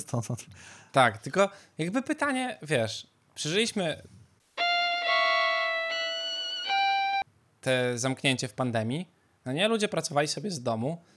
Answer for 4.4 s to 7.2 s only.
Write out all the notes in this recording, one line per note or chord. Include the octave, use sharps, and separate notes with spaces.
F5
E5 F5 C#6
F#6
G5